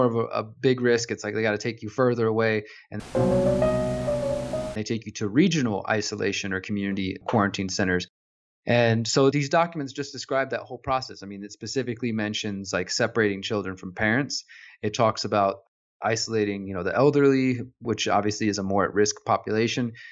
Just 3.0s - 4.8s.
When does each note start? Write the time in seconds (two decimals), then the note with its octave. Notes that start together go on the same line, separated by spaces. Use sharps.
3.15 C2 B2 F#3 C5
3.31 C#5
3.46 D5
3.62 D#5
4.07 D5
4.22 C#5
4.30 D5
4.53 D#5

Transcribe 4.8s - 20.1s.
they take you to regional isolation or community quarantine centers. And so these documents just describe that whole process. I mean, it specifically mentions like separating children from parents. It talks about isolating, you know, the elderly, which obviously is a more at risk population,